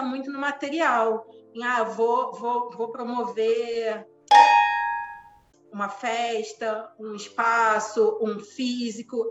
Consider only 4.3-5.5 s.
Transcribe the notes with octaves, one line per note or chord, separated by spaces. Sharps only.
G#5 A#5